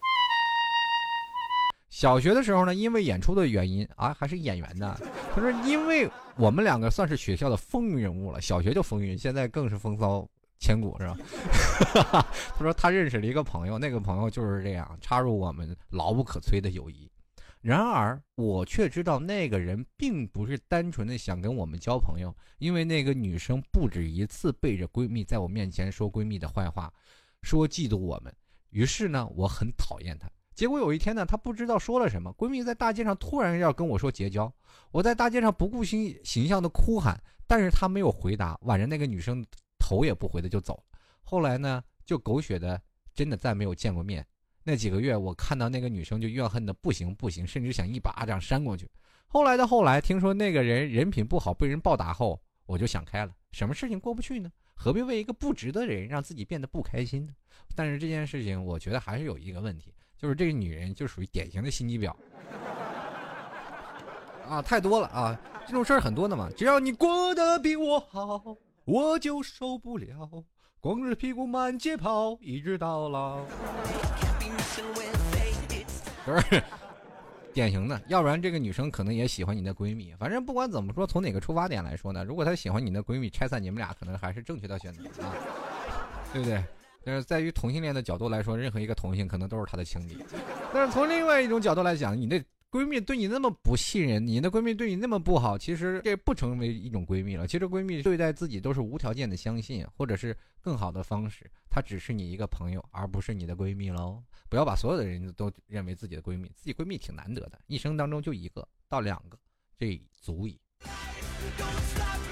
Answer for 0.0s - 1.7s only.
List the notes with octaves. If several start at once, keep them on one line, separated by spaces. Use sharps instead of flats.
C6
B5
A#5
B5
A#5
B5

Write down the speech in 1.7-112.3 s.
小学的时候呢，因为演出的原因啊，还是演员呢。他说，因为我们两个算是学校的风云人物了，小学就风云，现在更是风骚千古，是吧？他说他认识了一个朋友，那个朋友就是这样插入我们牢不可摧的友谊。然而我却知道那个人并不是单纯的想跟我们交朋友，因为那个女生不止一次背着闺蜜在我面前说闺蜜的坏话。说嫉妒我们，于是呢，我很讨厌她。结果有一天呢，她不知道说了什么，闺蜜在大街上突然要跟我说结交，我在大街上不顾形形象的哭喊，但是她没有回答。晚上那个女生头也不回的就走了。后来呢，就狗血的，真的再没有见过面。那几个月，我看到那个女生就怨恨的不行不行，甚至想一巴掌扇过去。后来的后来，听说那个人人品不好，被人暴打后，我就想开了，什么事情过不去呢？何必为一个不值得的人让自己变得不开心呢？但是这件事情，我觉得还是有一个问题，就是这个女人就属于典型的心机婊啊，太多了啊，这种事儿很多的嘛。只要你过得比我好，我就受不了，光着屁股满街跑，一直到老。不是。典型的，要不然这个女生可能也喜欢你的闺蜜。反正不管怎么说，从哪个出发点来说呢，如果她喜欢你的闺蜜，拆散你们俩可能还是正确的选择啊，对不对？但是在于同性恋的角度来说，任何一个同性可能都是他的情敌。但是从另外一种角度来讲，你那。闺蜜对你那么不信任，你的闺蜜对你那么不好，其实这不成为一种闺蜜了。其实闺蜜对待自己都是无条件的相信，或者是更好的方式。她只是你一个朋友，而不是你的闺蜜喽。不要把所有的人都认为自己的闺蜜，自己闺蜜挺难得的，一生当中就一个到两个，这足矣。